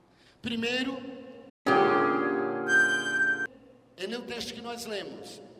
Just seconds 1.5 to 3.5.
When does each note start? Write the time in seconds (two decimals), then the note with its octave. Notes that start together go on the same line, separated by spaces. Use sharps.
1.66 A#2 D3 C#4 G4 G#4
2.68 G6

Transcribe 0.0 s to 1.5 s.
Primeiro,